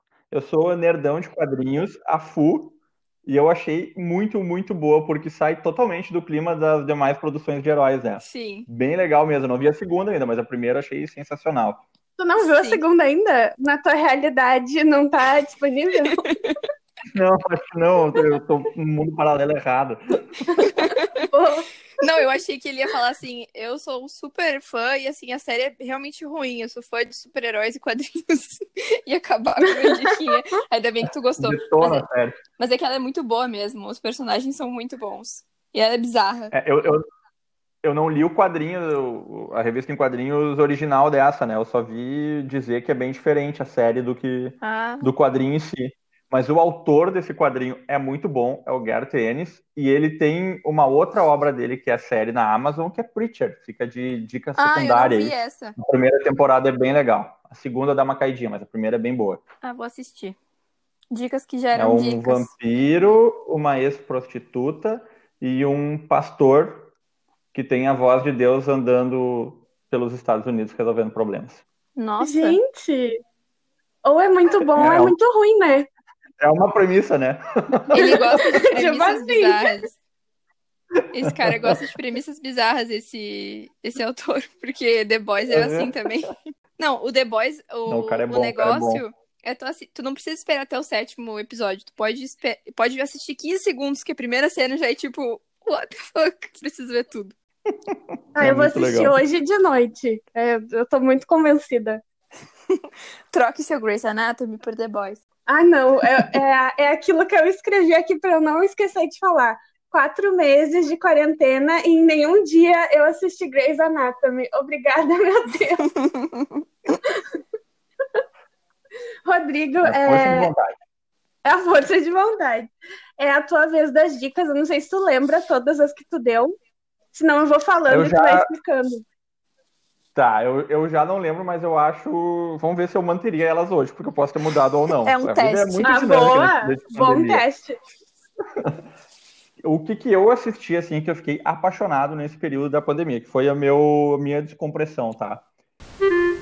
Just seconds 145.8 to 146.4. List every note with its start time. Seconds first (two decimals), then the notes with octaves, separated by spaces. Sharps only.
146.01 G4
146.10 F4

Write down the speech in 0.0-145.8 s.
Eu sou nerdão de quadrinhos, a Fu, e eu achei muito, muito boa, porque sai totalmente do clima das demais produções de heróis dela. Sim. Bem legal mesmo. Eu não vi a segunda ainda, mas a primeira achei sensacional. Tu não viu Sim. a segunda ainda? Na tua realidade não tá disponível? Não, acho que não. Eu tô no mundo paralelo errado. Não, eu achei que ele ia falar assim: eu sou um super fã e assim, a série é realmente ruim. Eu sou fã de super-heróis e quadrinhos. e acabar com a diquinha. Ainda bem que tu gostou. Detona, mas, é, mas é que ela é muito boa mesmo. Os personagens são muito bons. E ela é bizarra. É, eu, eu, eu não li o quadrinho, a revista em quadrinhos original dessa, né? Eu só vi dizer que é bem diferente a série do que ah. do quadrinho em si. Mas o autor desse quadrinho é muito bom, é o Garth Ennis, e ele tem uma outra obra dele, que é a série na Amazon, que é Preacher, fica de dica secundária. Ah, eu não vi essa. A primeira temporada é bem legal. A segunda dá uma caidinha, mas a primeira é bem boa. Ah, vou assistir. Dicas que geram é um dicas. vampiro, uma ex-prostituta e um pastor que tem a voz de Deus andando pelos Estados Unidos resolvendo problemas. Nossa. Gente! Ou é muito bom é, ou é muito ruim, né? É uma premissa, né? Ele gosta de Tipo premissas bizarras. Esse cara gosta de premissas bizarras, esse, esse autor, porque The Boys é assim também. Não, o The Boys, o, Não, o cara é o bom, o cara é negócio é tu, tu não precisa esperar até o sétimo episódio. Tu pode, pode assistir 15 segundos, que a primeira cena já é tipo, what the fuck? Preciso ver tudo. Ah, É eu vou assistir legal. hoje de noite. É, eu tô muito convencida. Troque seu Grey's Anatomy por The Boys. Ah, não. É, é, é aquilo que eu escrevi aqui pra eu não esquecer de falar. Quatro meses de quarentena e em nenhum dia eu assisti Grey's Anatomy. Obrigada, meu Deus. Rodrigo, É força de é, vontade. é a força de vontade. É a tua vez das dicas. Eu não sei se tu lembra todas as que tu deu. Senão eu vou falando Eu e tu já- vai explicando. Tá, eu, eu já não lembro, mas eu acho. Vamos ver se eu manteria elas hoje, porque eu posso ter mudado ou não. É um A é teste. muito Ah, boa! nesse Bom teste. O que, que eu assisti, assim, que eu fiquei apaixonado nesse período da pandemia, que foi a, meu, a minha descompressão, tá?